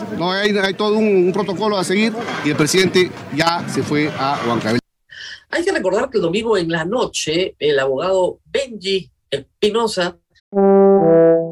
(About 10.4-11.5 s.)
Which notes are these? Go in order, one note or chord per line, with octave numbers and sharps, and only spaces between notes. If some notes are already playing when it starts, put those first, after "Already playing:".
G3
E3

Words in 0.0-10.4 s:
No, hay, todo un, protocolo a seguir y el presidente ya se fue a Huancavelica. Hay que recordar que el domingo en la noche el abogado Benji Espinosa